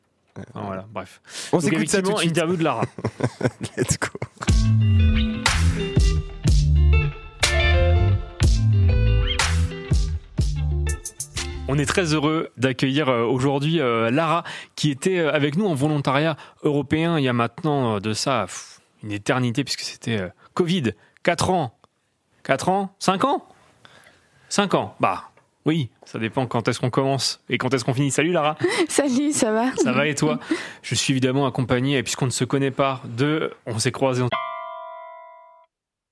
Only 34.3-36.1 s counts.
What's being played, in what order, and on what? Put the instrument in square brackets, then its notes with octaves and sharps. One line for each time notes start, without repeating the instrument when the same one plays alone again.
[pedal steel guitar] E5 F5 B5 C6 D6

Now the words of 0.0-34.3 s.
Enfin, voilà, bref. On s'écoute ça tout de effectivement, suite. interview de Lara. Let's go. On est très heureux d'accueillir euh, aujourd'hui euh, Lara, qui était euh, avec nous en volontariat européen il y a maintenant de ça pff, une éternité, puisque c'était Covid. 4 ans. 4 ans? 5 ans? 5 ans. Bah oui, ça dépend quand est-ce qu'on commence et quand est-ce qu'on finit. Salut Lara. Salut, ça va? Ça va et toi? Je suis évidemment accompagné, et puisqu'on ne se connaît pas, de, on s'est croisé en